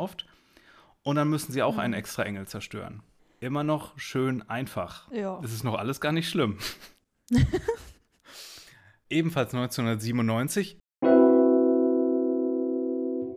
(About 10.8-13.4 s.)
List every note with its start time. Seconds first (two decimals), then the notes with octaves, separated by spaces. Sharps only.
11.02 C4 E4 F#4 B4 E5